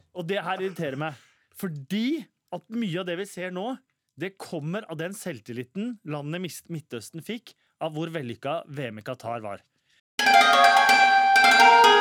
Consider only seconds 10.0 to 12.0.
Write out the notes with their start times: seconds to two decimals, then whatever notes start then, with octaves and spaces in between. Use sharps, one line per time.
10.19 G#5
10.26 G5
10.34 F5
10.41 D#5
10.53 C#5
10.64 G5
10.77 G#5
10.89 G5
11.36 G5
11.44 F5
11.51 G5
11.60 A#4
11.84 G#4